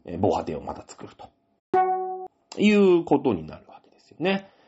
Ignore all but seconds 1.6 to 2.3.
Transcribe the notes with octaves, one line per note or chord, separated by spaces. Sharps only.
F#4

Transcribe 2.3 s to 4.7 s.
いうことになるわけですよね。